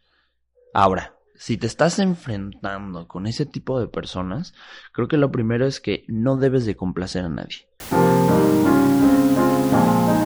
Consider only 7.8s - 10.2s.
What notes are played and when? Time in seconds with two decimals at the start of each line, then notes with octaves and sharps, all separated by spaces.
7.91 C3 F3 A#3
8.28 G#2 G3 A#3 D#4
8.63 C#3 G3 C#4 F4
9.00 C#3 G#3 C4
9.35 C#3 G#3 C4 F4
9.72 A#2 F3 G#3
10.07 G#3 D#4